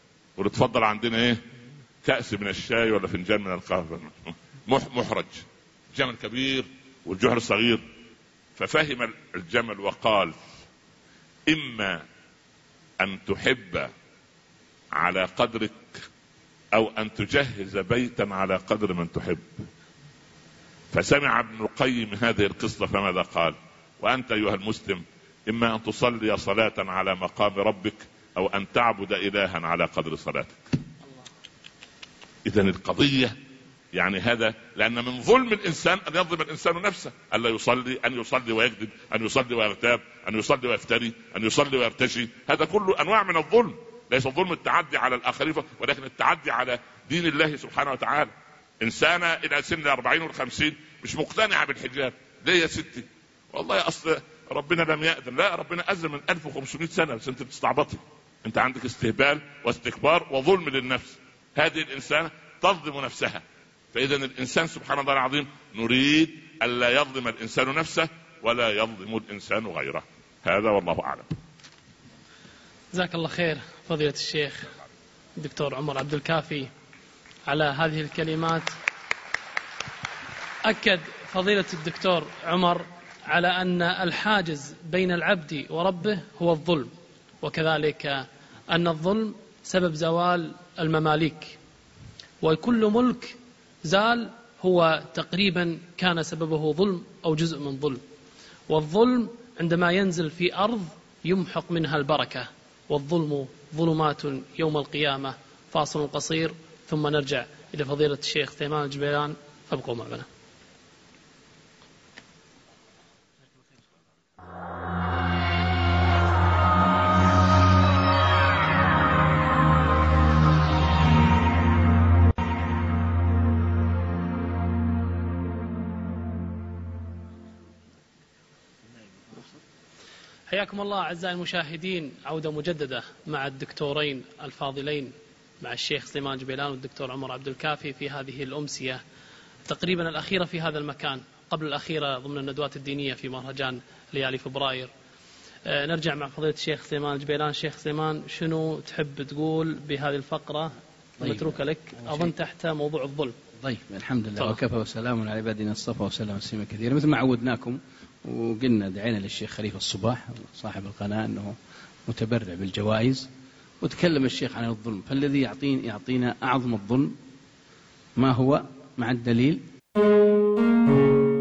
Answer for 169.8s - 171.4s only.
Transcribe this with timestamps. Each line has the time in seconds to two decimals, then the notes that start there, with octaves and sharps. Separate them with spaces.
169.96 G#3
170.57 A#3
170.87 C#3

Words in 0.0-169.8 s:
وتفضل عندنا إيه؟ كأس من الشاي ولا فنجان من القهوة. محرج. جمل كبير والجحر صغير. ففهم الجمل وقال إما أن تحب على قدرك أو أن تجهز بيتا على قدر من تحب. فسمع ابن القيم هذه القصة فماذا قال؟ وأنت أيها المسلم إما أن تصلي صلاة على مقام ربك أو أن تعبد إلها على قدر صلاتك. إذا القضية يعني هذا لأن من ظلم الإنسان أن يظلم الإنسان نفسه. ألا يصلي أن يصلي ويكذب أن يصلي ويغتاب أن يصلي ويفتري أن يصلي ويرتشي. هذا كله أنواع من الظلم. ليس الظلم التعدي على الآخرين ولكن التعدي على دين الله سبحانه وتعالى. إنسانة إلى سن الأربعين والخمسين مش مقتنعة بالحجاب. ليه يا ستي؟ والله أصل ربنا لم يأذن. لا ربنا أذن من 1500 سنة بس أنت بتستعبطي. أنت عندك استهبال واستكبار وظلم للنفس. هذه الإنسانة تظلم نفسها. فإذا الإنسان سبحان الله العظيم نريد ألا يظلم الإنسان نفسه ولا يظلم الإنسان غيره. هذا والله أعلم. جزاك الله خير فضيلة الشيخ الدكتور عمر عبد الكافي على هذه الكلمات. أكد فضيلة الدكتور عمر على أن الحاجز بين العبد وربه هو الظلم وكذلك أن الظلم سبب زوال المماليك وكل ملك زال هو تقريبا كان سببه ظلم أو جزء من ظلم والظلم عندما ينزل في أرض يمحق منها البركة. والظلم ظلمات يوم القيامة فاصل قصير ثم نرجع إلى فضيلة الشيخ ثيمان الجبيلان. فابقوا معنا. حياكم الله أعزائي المشاهدين. عودة مجددة مع الدكتورين الفاضلين مع الشيخ سليمان جبيلان والدكتور عمر عبد الكافي في هذه الأمسية تقريبا الأخيرة في هذا المكان قبل الأخيرة ضمن الندوات الدينية في مهرجان ليالي فبراير. آه، نرجع مع فضيلة الشيخ سليمان جبيلان. شيخ سليمان شنو تحب تقول بهذه الفقرة؟ طيب. متروكة لك. أظن تحت موضوع الظلم. طيب الحمد لله وكفى وسلام على عبادنا الصفا وسلم تسليما كثيرا مثل ما عودناكم وقلنا دعينا للشيخ خليفة الصباح صاحب القناة أنه متبرع بالجوائز وتكلم الشيخ عن الظلم. فالذي يعطين يعطينا أعظم الظلم ما هو؟ مع الدليل